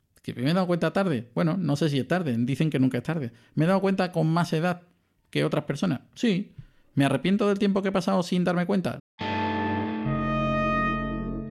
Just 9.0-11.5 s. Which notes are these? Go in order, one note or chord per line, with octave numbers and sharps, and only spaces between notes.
G2 A3 D#4 A5
F#1 C#3 D#5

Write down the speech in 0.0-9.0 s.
¿Que me he dado cuenta tarde? Bueno, no sé si es tarde, dicen que nunca es tarde. ¿Me he dado cuenta con más edad que otras personas? Sí, ¿Me arrepiento del tiempo que he pasado sin darme cuenta?